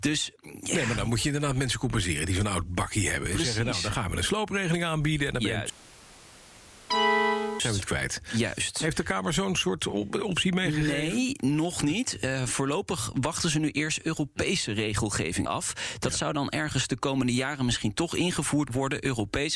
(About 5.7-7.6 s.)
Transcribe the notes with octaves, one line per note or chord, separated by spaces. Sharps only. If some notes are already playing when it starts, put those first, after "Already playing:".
A3 G#4 B5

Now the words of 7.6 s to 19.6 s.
zijn we het kwijt. Juist. Heeft de Kamer zo'n soort op optie meegegeven? Nee, nog niet. Uh, voorlopig wachten ze nu eerst Europese regelgeving af. Dat ja. zou dan ergens de komende jaren misschien toch ingevoerd worden, Europees.